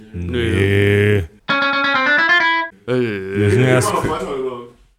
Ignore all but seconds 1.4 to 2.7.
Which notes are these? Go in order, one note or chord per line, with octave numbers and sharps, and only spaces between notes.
C#4
C#4
C#4
C#4
C4
D4
E4
F4
E4